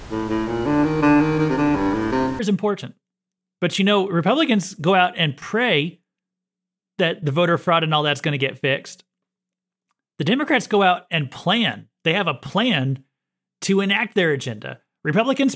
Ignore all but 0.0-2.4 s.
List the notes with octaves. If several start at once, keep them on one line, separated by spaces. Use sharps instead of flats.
A2
A2
A#2
D3
D#3
D3
D#3
D#3
C3
D3
G2
A2
C3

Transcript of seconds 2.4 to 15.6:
is important, but you know, Republicans go out and pray that the voter fraud and all that's going to get fixed. The Democrats go out and plan. They have a plan to enact their agenda. Republicans